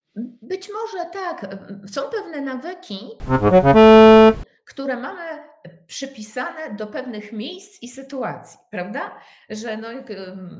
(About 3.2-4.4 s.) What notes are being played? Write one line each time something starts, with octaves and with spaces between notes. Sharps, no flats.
C3
G#2
F#3
C#3
A3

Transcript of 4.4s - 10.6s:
które mamy przypisane do pewnych miejsc i sytuacji, prawda? Że no,